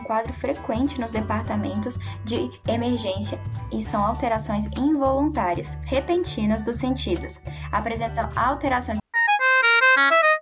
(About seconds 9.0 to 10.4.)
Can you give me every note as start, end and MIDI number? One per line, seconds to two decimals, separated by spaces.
9.15 9.24 82
9.28 9.35 80
9.40 9.60 72
9.63 9.80 70
9.81 9.93 72
9.97 10.09 61
10.11 10.23 76
10.23 10.34 75